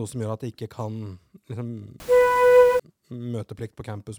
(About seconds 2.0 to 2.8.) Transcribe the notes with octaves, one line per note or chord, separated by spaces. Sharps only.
B4